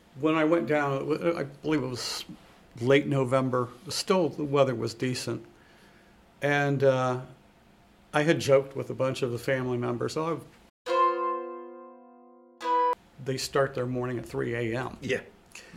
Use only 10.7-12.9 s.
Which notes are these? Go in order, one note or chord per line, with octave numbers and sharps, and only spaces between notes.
B3 F4 C5
B3 E4 B4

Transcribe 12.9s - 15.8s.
they start their morning at 3 a.m. Yeah.